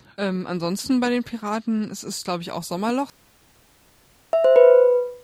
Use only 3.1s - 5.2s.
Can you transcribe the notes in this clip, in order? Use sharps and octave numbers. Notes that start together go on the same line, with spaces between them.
E5
C5
B4